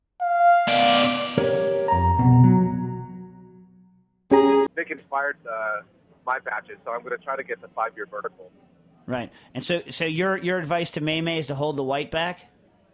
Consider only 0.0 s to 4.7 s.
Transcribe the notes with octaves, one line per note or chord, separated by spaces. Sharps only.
F5
B2 D5
G4 A#4 C#5
F2 A#5
C2 B2
F#3
C#4 G4 G#4 A#5